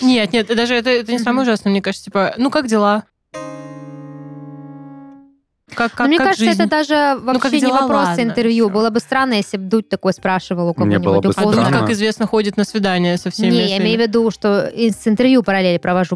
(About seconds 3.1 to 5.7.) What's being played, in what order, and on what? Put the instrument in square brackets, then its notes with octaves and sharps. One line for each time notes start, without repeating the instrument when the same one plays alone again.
[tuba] D3 [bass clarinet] C#4 [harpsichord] D#4 C5 D#5